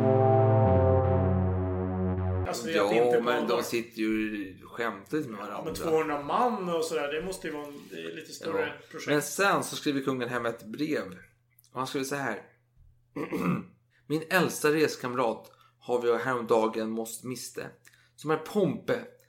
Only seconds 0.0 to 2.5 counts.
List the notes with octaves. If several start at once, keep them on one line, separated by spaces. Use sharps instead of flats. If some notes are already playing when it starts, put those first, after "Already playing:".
Already playing: A2 C3
F#2
F#2
F#2